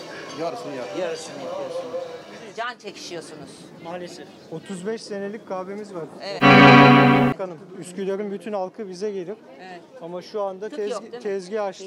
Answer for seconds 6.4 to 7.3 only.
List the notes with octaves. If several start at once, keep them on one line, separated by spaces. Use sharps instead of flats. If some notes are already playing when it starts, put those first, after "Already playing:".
Already playing: C#3 G3 B3